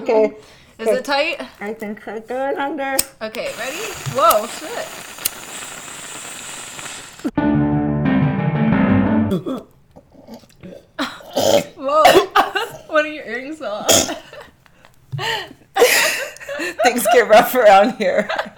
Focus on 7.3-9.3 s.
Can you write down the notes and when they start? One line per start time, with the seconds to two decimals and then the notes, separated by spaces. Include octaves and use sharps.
7.37 D2 A3 D4
7.54 D3
7.72 D3
7.88 D2
8.05 D2 G3 C4
8.21 D2 D3 G3
8.38 D3 E3
8.55 D3 E3 A3
8.71 A1 G3 C4
8.88 G2 G3 C4
9.05 G2 A3 D4